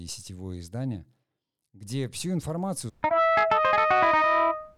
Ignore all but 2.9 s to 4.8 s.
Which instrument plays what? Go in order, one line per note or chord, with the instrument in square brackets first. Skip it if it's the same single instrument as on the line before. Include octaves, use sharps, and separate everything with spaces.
[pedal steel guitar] D#4
[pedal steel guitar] E4 [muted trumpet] E5
[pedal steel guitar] G#4
[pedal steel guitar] A4 [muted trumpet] D#5
[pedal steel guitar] C5
G#4
A4
F#4
E4
D#4
E4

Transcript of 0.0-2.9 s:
и сетевое издание, где всю информацию,